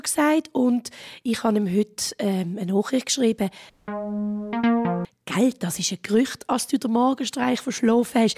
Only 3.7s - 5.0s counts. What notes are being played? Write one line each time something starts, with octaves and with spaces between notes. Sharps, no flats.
G#3
A#3
A#3
F3